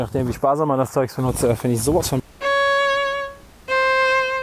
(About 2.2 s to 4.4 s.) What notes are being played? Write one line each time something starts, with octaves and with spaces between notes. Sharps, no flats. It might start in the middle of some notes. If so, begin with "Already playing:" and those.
C#5
C5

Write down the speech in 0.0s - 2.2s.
nachdem, wie sparsam man das Zeug benutze, finde ich sowas von